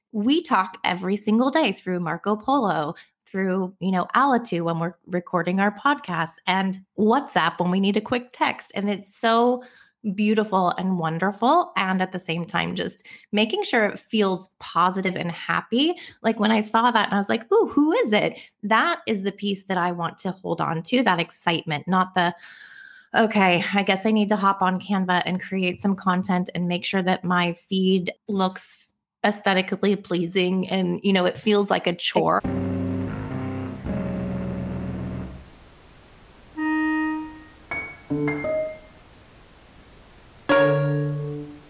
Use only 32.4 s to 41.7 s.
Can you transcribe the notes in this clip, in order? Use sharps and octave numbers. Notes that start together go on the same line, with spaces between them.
C2 G2 F#3 C4
G#1
G2 C3
E1 C2 F#3 G#3
D#4
C#7
D3
C7
D#5
D3 A#4 C#5